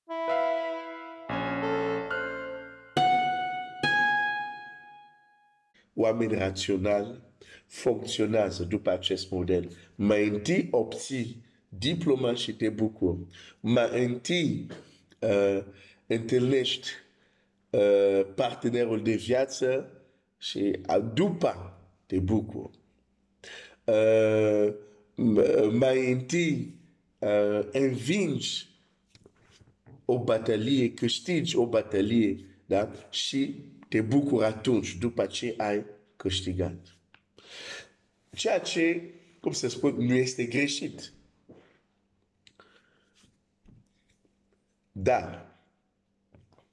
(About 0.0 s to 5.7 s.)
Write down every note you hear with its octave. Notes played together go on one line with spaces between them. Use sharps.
E4
B4 E5 F5
A#1 C#4 G#5
A4
C5 F6 F#6
F#5
G#5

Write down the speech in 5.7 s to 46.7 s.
oameni raționali funcționează după acest model. Mai întâi obții diploma și te bucuri. Mai întâi uh, întâlnești uh, partenerul de viață și după te bucuri. Uh, mai întâi uh, învingi o batalie, câștigi o batalie da? și te bucuri atunci după ce ai câștigat. Ceea ce, cum se spune, nu este greșit. Dar